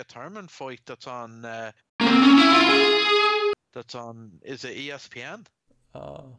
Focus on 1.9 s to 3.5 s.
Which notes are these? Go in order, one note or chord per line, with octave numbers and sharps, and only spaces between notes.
A#3
C4
C#4
E4
F4
G#4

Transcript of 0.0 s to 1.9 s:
Thurman fight that's on uh,